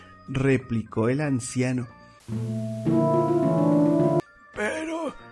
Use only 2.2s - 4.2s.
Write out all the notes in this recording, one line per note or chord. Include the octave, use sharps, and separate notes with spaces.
A#2 A3
D3 F3 A#3 E4
F4
E4
E3 A3 C#4
D4
D4
E4
D3 A3 F4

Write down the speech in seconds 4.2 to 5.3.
Pero